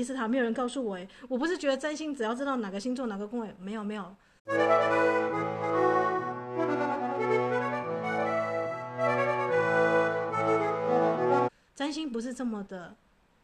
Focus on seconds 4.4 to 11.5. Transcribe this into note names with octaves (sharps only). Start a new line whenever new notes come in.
A2 E3 C#5
D5
E5
D5
B4
A2 E3 G#4
G#4
F#4
B2
E4
D4
D4
C#4
B2 B3
C#4
A4
A4
B4
C#5
D5
A2 E3
F#5
D5
E5
B2
E5
D5
C#5
D5
C#5
A2 E3 B4
A2 E3 A4
A4
G#4
B3
A3
B2 B3
C#4